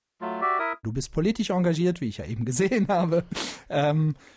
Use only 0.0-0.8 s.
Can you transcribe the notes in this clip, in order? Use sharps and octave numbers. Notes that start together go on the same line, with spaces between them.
F#3 A3 F4
F#4 G4 D5 E5
E4 A#4 E5 D#6